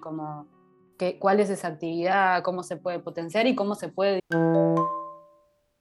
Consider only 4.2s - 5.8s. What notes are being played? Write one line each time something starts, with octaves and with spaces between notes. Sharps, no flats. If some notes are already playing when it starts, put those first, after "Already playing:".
E3 G6
D5
C6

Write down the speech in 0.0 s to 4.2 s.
como cuál es esa actividad, cómo se puede potenciar y cómo se puede